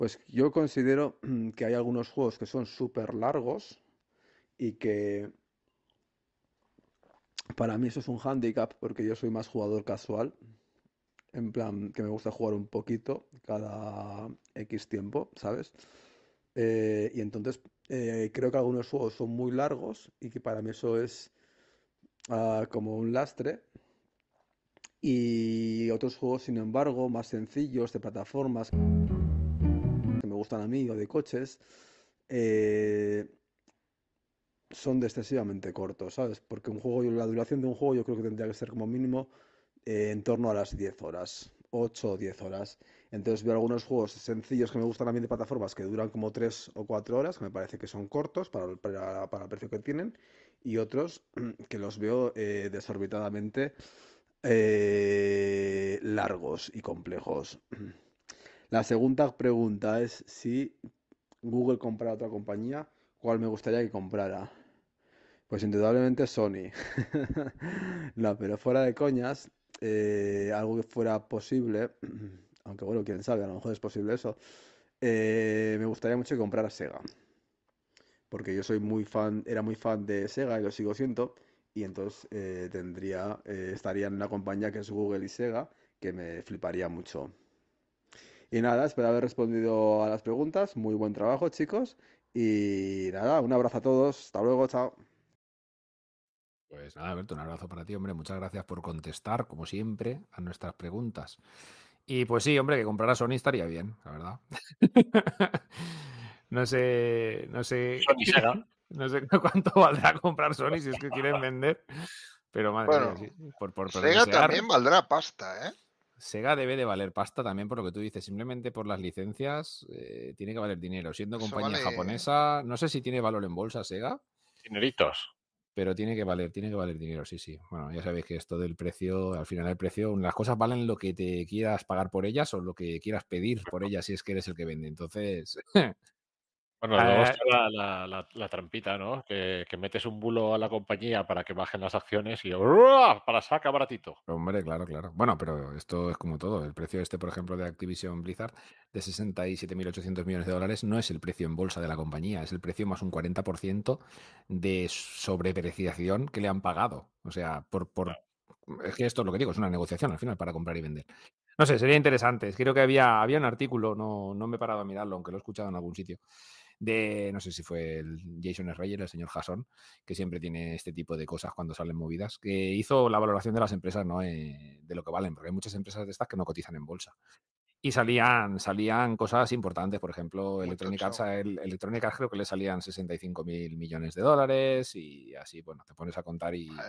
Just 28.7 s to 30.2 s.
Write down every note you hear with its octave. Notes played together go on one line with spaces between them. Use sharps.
E2 G#3
C#2 G2 F#3
D#2
D#2 F3 G3 D4
A#1 B2 D#3 F#3
A2 B3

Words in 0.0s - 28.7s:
Pues yo considero que hay algunos juegos que son súper largos y que para mí eso es un handicap porque yo soy más jugador casual. En plan, que me gusta jugar un poquito cada X tiempo, ¿sabes? Eh, y entonces eh, creo que algunos juegos son muy largos y que para mí eso es ah, como un lastre. Y otros juegos, sin embargo, más sencillos, de plataformas